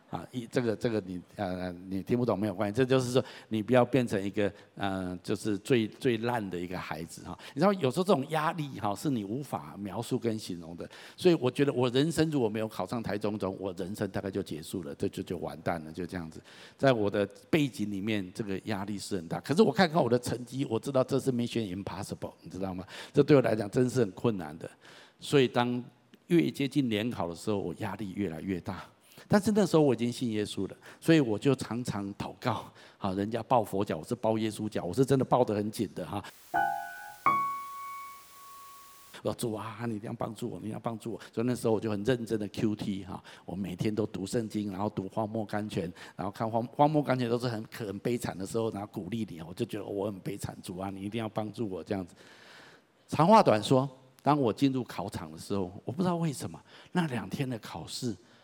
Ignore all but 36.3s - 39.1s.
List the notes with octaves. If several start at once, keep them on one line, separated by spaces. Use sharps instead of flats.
F5 G5 G#5 F#6
C#6 C#7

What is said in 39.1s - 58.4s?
我说主啊，你一定要帮助我，你要帮助我。所以那时候我就很认真的 QT 哈，我每天都读圣经，然后读荒漠甘泉，然后看荒荒漠甘泉都是很很悲惨的时候，然后鼓励你，我就觉得我很悲惨，主啊，你一定要帮助我这样子。长话短说，当我进入考场的时候，我不知道为什么那两天的考试。